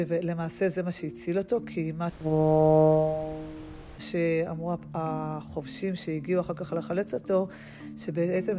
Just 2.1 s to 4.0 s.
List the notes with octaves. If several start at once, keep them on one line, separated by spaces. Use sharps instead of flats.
D#3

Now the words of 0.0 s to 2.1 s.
ולמעשה זה מה שהציל אותו, כי מה